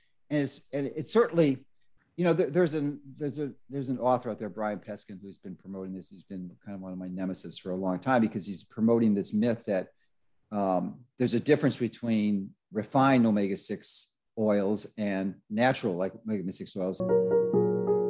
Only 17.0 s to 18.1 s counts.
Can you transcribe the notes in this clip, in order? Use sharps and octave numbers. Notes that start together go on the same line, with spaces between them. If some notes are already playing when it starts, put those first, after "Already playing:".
Already playing: A#2 F#3 C#5
A#4
A#4
A#2 F#3 G#4
G#4